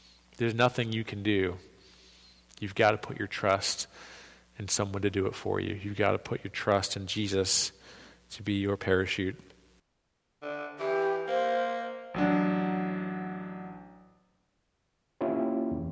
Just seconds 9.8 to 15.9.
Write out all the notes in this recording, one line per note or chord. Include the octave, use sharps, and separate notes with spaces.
D3
E3 G4
A#3 C5
A1 F#3 D4
A#3 C#4 E4 F4 G4
E2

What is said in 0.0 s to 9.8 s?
There's nothing you can do. You've got to put your trust in someone to do it for you. You've got to put your trust in Jesus to be your parachute.